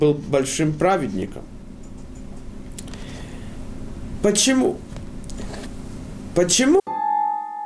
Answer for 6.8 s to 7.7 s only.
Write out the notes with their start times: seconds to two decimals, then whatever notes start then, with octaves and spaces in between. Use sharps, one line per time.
6.87 G#4 A5